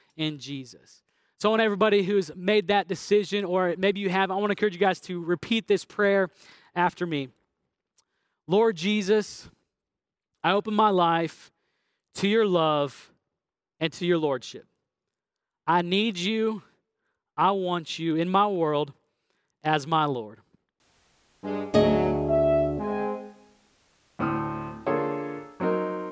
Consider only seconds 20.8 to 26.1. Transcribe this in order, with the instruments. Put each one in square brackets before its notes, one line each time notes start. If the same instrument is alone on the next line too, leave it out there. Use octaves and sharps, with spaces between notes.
[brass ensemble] G2 G#3
[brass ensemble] G#1 F#3 [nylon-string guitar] D2 G#4 D#5
[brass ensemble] E5
G#3 C4 G#5
[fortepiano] D2 A2 C4 D#6 F6
D3 A#3 F4 G#4 A4 C#5
F#3 C4 D#4 A#4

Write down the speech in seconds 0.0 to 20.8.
in Jesus. So, I want everybody who's made that decision, or maybe you have, I want to encourage you guys to repeat this prayer after me. Lord Jesus, I open my life to your love and to your lordship. I need you. I want you in my world as my Lord.